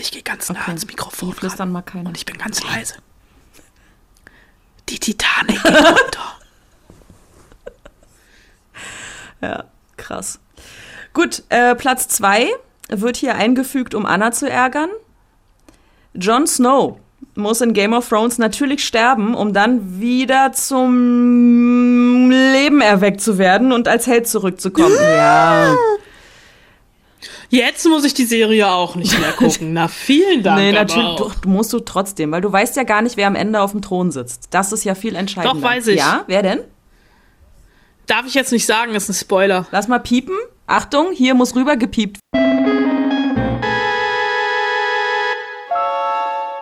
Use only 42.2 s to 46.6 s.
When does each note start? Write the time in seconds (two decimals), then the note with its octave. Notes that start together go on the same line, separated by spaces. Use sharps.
42.34 C4 C#4 E5
42.66 G#4
42.86 D#4
43.11 G#5
43.36 B1 A#2 A3 C4
43.62 G#4 A4 B4 G#5
45.71 C#5 F5 A5 E6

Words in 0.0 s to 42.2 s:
ich gehe ganz nah okay. ans Mikrofon. Ich dann mal keiner. Und ich bin ganz leise. Die Titanic geht runter. ja, krass. Gut, äh, Platz zwei wird hier eingefügt, um Anna zu ärgern. Jon Snow muss in Game of Thrones natürlich sterben, um dann wieder zum Leben erweckt zu werden und als Held zurückzukommen. ja. Jetzt muss ich die Serie auch nicht mehr gucken. Na, vielen Dank. Nee, natürlich, doch, musst du trotzdem, weil du weißt ja gar nicht, wer am Ende auf dem Thron sitzt. Das ist ja viel entscheidender. Doch, weiß ich. Ja, wer denn? Darf ich jetzt nicht sagen, das ist ein Spoiler. Lass mal piepen. Achtung, hier muss rüber gepiept